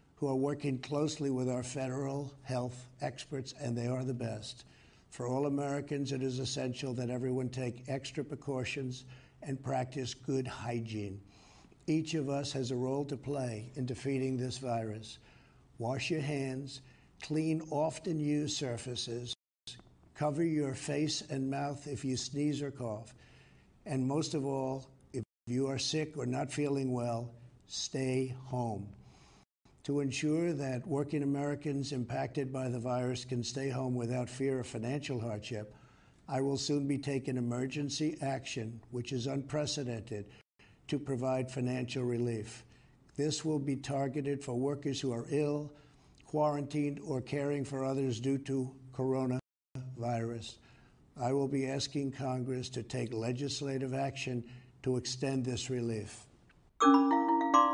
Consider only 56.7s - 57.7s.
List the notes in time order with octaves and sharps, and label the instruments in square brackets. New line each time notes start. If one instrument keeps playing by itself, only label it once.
[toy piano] C#4 D4 A#4 D6 E6
B5
E4 F5
E4
F5
D#4 D5 F5 A#5 C6 D6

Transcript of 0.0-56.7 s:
who are working closely with our federal health experts, and they are the best. For all Americans, it is essential that everyone take extra precautions and practice good hygiene. Each of us has a role to play in defeating this virus. Wash your hands, clean often used surfaces, cover your face and mouth if you sneeze or cough, and most of all, if you are sick or not feeling well, stay home. To ensure that working Americans impacted by the virus can stay home without fear of financial hardship, I will soon be taking emergency action, which is unprecedented, to provide financial relief. This will be targeted for workers who are ill, quarantined, or caring for others due to coronavirus. I will be asking Congress to take legislative action to extend this relief.